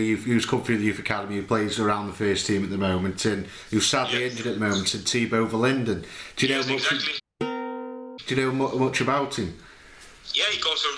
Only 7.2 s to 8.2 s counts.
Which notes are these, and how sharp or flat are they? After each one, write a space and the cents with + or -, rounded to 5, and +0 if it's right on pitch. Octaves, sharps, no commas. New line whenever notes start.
C4 -45 A#4 -10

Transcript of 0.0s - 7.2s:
youth, who's come through the youth academy who plays around the first team at the moment and who's sadly injured at the moment, and Thibaut Verlinden. Do you know much? exactly.